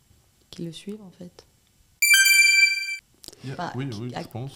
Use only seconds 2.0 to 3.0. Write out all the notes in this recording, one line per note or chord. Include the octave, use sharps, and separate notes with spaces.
D7
G6
D7